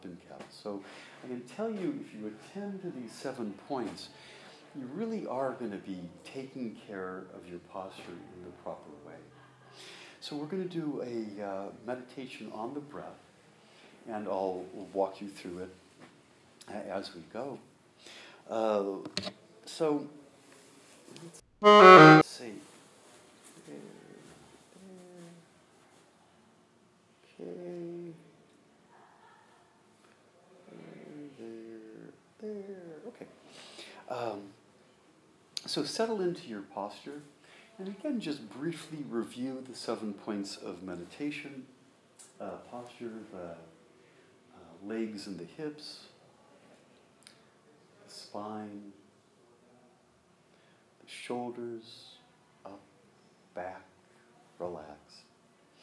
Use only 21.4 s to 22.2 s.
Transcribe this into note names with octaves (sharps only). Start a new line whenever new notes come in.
G#3
F#3
D#3